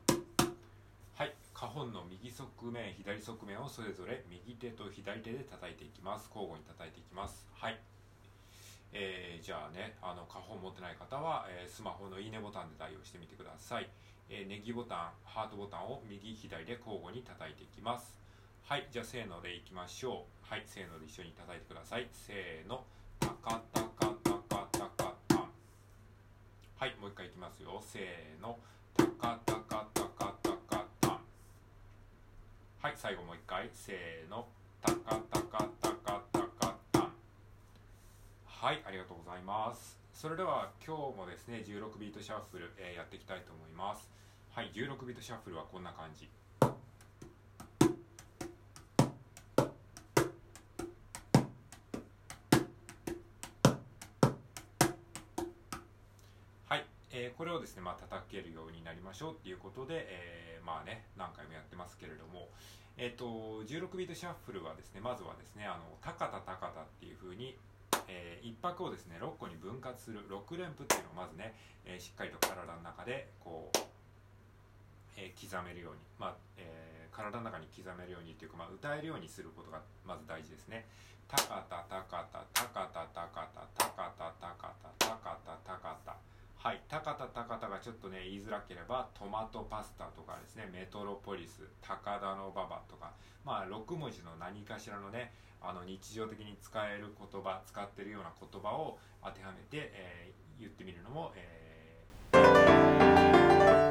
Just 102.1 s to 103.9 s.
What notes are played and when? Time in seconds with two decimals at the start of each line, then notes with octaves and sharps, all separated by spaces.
102.33 F2 D3 G3 C5
102.44 B4
102.55 D5
102.67 F2 D3 G3 E4
103.00 F2 D3 G3 G4
103.16 G4
103.33 F2 D3 G3 F4
103.50 G4
103.60 D5
103.67 D3 E5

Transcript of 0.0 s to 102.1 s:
はい、カホンの右側面、左側面をそれぞれ右手と左手で叩いていきます。交互に叩いていきます。はい。えー、じゃあね、あの、花本持ってない方は、えー、スマホのいいねボタンで代用してみてください。えー、ネギボタン、ハートボタンを右、左で交互に叩いていきます。はい、じゃあ、せーのでいきましょう。はい、せーので一緒に叩いてください。せーの、タカタカタカタカタン。はい、もう一回いきますよ。せーの、タカタカタカタカタン。はい、最後もう一回。せーの、タカタカタカタン。はい、ありがとうございます。それでは今日もですね、16ビートシャッフル、えーやっていきたいと思います。はい、16ビートシャッフルはこんな感じ。はい、えーこれをですね、まあ、叩けるようになりましょうっていうことで、えーまあね、何回もやってますけれども、えっ、と、16ビートシャッフルはですね、まずはですね、あの、高田高田っていう風に、えー、一泊をですね6個に分割する6連符っていうのをまずね、えー、しっかりと体の中でこう、えー、刻めるように、まあえー、体の中に刻めるようにっていうか、まあ、歌えるようにすることがまず大事ですね。たかたたかたたかたたかたかたたかたたかたたかたたかた。はい、高田高田がちょっとね言いづらければトマトパスタとかですねメトロポリス高田の馬場とかまあ6文字の何かしらのねあの日常的に使える言葉使ってるような言葉を当てはめて、えー言ってみるのも、えー